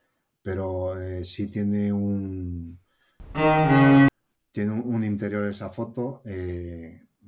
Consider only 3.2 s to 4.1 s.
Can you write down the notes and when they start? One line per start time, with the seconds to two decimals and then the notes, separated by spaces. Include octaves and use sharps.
3.36 D#3
3.67 C#3